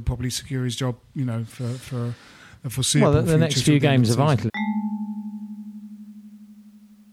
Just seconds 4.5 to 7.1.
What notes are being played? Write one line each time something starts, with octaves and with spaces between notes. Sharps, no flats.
G#3 A3